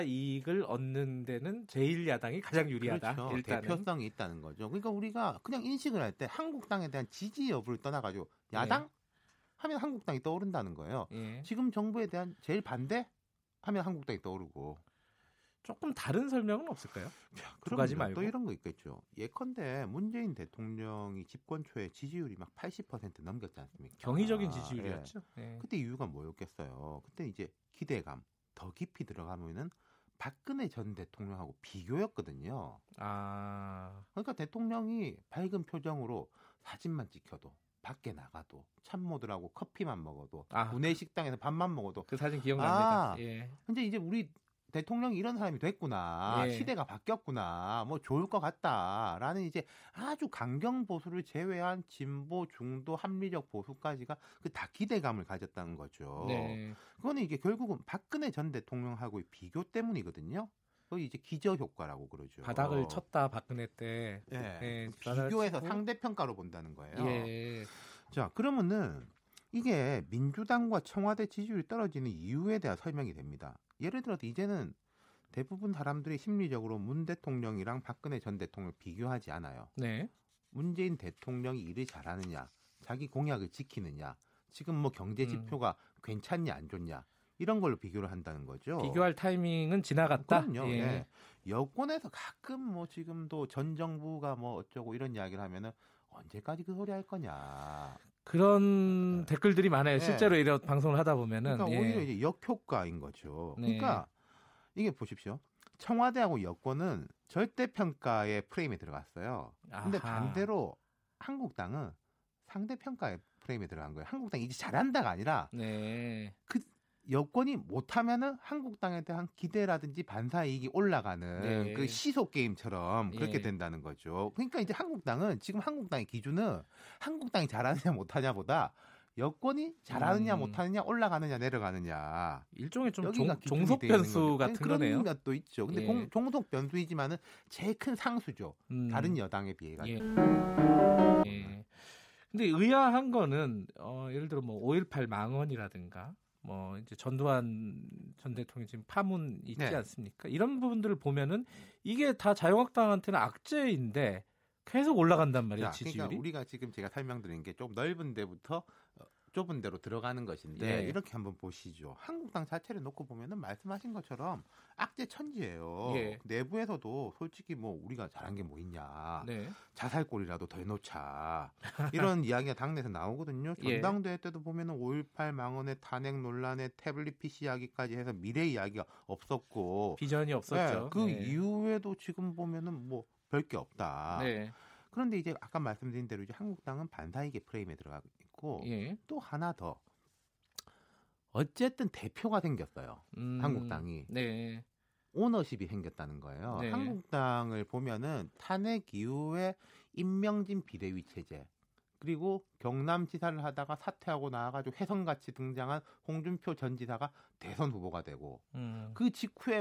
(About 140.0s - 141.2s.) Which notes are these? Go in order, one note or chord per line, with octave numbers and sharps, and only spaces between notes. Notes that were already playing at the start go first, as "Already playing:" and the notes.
Already playing: A3
D#3 F#3
D3 D#3
G3
F#3 D#4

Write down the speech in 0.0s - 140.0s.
이익을 얻는 데는 제1야당이 가장 유리하다. 그렇죠. 일단은. 대표성이 있다는 거죠. 그러니까 우리가 그냥 인식을 할때 한국당에 대한 지지 여부를 떠나가지고 야당 네. 하면 한국당이 떠오른다는 거예요. 예. 지금 정부에 대한 제일 반대 하면 한국당이 떠오르고 조금 다른 설명은 없을까요? 두 그럼 가지 말고. 또 이런 거 있겠죠. 예컨대 문재인 대통령이 집권 초에 지지율이 막80% 넘겼지 않습니까? 경이적인 아, 지지율이었죠. 예. 예. 그때 이유가 뭐였겠어요? 그때 이제 기대감 더 깊이 들어가면은 박근혜 전 대통령하고 비교였거든요. 아, 그러니까 대통령이 밝은 표정으로 사진만 찍혀도 밖에 나가도 참모들하고 커피만 먹어도 아. 구내 식당에서 밥만 먹어도 그 사진 기억납니다. 아. 예. 근데 이제 우리 대통령이 이런 사람이 됐구나 예. 시대가 바뀌었구나 뭐 좋을 것 같다라는 이제 아주 강경 보수를 제외한 진보 중도 합리적 보수까지가 그다 기대감을 가졌다는 거죠. 네. 그거는 이게 결국은 박근혜 전 대통령하고의 비교 때문이거든요. 그 이제 기저 효과라고 그러죠. 바닥을 쳤다 박근혜 때. 예. 예, 바닥을 비교해서. 상대 평가로 본다는 거예요. 예. 자, 그러면은 이게 민주당과 청와대 지지율이 떨어지는 이유에 대한 설명이 됩니다. 예를 들어서 이제는 대부분 사람들이 심리적으로 문 대통령이랑 박근혜 전 대통령을 비교하지 않아요. 네. 문재인 대통령이 일을 잘하느냐, 자기 공약을 지키느냐, 지금 뭐 경제 음. 지표가 괜찮냐 안 좋냐 이런 걸로 비교를 한다는 거죠. 비교할 타이밍은 지나갔다. 그럼요. 예. 예. 여권에서 가끔 뭐 지금도 전 정부가 뭐 어쩌고 이런 이야기를 하면은 언제까지 그 소리 할 거냐. 그런 댓글들이 많아요. 예. 실제로 이런 방송을 하다 보면은. 그러니까 예. 오히려 이제 역효과인 거죠. 네. 그러니까 이게 보십시오. 청와대하고 여권은 절대 평가의 프레임에 들어갔어요. 근데 아하. 반대로 한국당은 상대 평가의 프레임에 들어간 거예요. 한국당이 이제 잘한다가 아니라 네. 여권이 못하면은 한국당에 대한 기대라든지 반사 이익이 올라가는 네. 그 시소 게임처럼 그렇게 예. 된다는 거죠. 그러니까 이제 한국당은 지금 한국당의 기준은 한국당이 잘하느냐 못하냐보다 여권이 잘하느냐 음. 못하느냐 올라가느냐 내려가느냐 일종의 좀 종, 종속 변수. 같은 그런 거네요. 것도 있죠. 근데 예. 공- 종속 변수이지만은 제일 큰 상수죠. 음. 다른 여당에 비해 가지고.